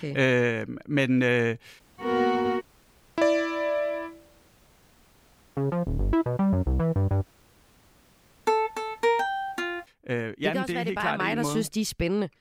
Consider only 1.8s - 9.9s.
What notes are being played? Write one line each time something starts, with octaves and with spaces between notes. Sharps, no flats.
A#3 B3 F#4 A#4
E4 D5
C#3
F3
D#1
G1
E4
B2
G3
F#2
C2
E3
G2
G2
A4
A4
A#4
G5
F4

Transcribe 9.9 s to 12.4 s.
Øh, det jamen, kan også det være, det er bare mig, der måde. synes, de er spændende.